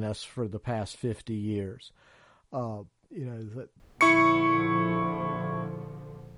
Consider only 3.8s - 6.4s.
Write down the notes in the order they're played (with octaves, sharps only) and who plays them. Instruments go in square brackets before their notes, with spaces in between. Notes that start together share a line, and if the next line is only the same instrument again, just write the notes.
[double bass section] A#1 D3 F3 [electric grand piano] E4 C#6 C#7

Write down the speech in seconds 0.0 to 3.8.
us for the past 50 years. Uh, you know that